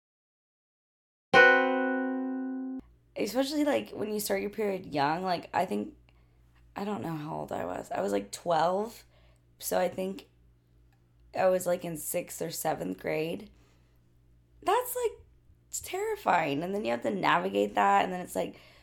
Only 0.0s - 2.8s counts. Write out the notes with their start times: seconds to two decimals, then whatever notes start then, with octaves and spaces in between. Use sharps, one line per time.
1.34 C4 F#4 B4